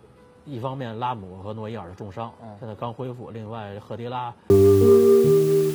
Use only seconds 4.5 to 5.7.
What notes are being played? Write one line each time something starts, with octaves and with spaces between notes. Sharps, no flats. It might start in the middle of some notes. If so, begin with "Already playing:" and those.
Already playing: G2 G4
A#3
D#3